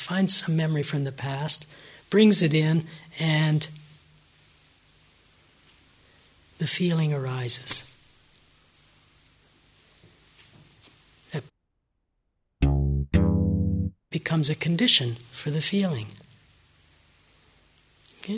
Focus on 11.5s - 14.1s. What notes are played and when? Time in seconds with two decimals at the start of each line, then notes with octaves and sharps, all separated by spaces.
12.62 C#2
13.14 E2 G2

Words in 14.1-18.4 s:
becomes a condition for the feeling. Okay,